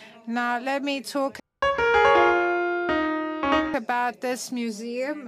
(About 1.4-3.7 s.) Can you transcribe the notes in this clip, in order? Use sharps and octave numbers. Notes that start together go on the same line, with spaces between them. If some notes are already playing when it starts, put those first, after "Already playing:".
C#5
A#4
G#4
C#5
F4
D#4
C#4
D#4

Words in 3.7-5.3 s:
about this museum.